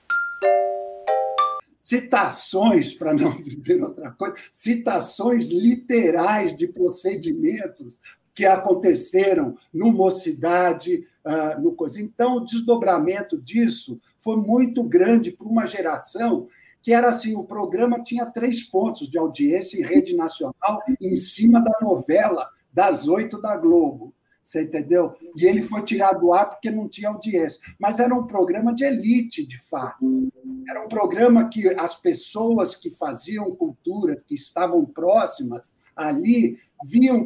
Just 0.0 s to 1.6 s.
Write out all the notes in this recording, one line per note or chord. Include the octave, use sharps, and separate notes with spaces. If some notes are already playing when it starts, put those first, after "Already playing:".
F6
G4 D5 F5
A4 C5 D#5 G5
D6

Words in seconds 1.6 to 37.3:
citações, para não dizer outra coisa, citações literais de procedimentos que aconteceram no Mocidade, uh, no coisa. Então, o desdobramento disso foi muito grande para uma geração que era assim: o programa tinha três pontos de audiência em rede nacional em cima da novela das oito da Globo. Você entendeu? E ele foi tirado do ar porque não tinha audiência. Mas era um programa de elite, de fato. Era um programa que as pessoas que faziam cultura, que estavam próximas ali, viam o